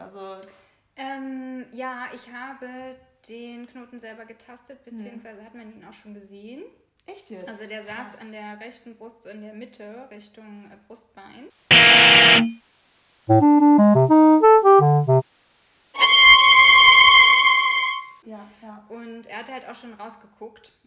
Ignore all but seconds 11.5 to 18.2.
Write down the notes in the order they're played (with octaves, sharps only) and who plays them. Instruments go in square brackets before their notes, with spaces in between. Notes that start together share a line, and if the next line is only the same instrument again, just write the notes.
[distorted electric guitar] E3 A#3
[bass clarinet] A2
D4
D4
G#3
C3
D#4
A4
G4
D3
C3
[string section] C6 C#6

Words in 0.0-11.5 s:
Also. Ähm, ja, ich habe den Knoten selber getastet, beziehungsweise hm. hat man ihn auch schon gesehen. Echt jetzt? Also der Krass. saß an der rechten Brust, so in der Mitte, Richtung äh, Brustbein.